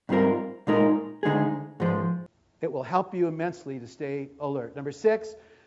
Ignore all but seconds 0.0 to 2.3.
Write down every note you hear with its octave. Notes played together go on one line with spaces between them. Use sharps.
G#2 G3 C4 F4 A#4
A#2 G#3 D#4 A#4
D2 D3 G#3 D#4 G#4
G#2 F3 G#3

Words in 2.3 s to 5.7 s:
It will help you immensely to stay alert. Number six,